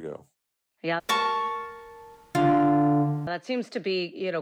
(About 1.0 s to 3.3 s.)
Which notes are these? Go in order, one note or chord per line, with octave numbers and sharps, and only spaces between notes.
A#4 A5 C#6
D3 F4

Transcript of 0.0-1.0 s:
ago. Yeah,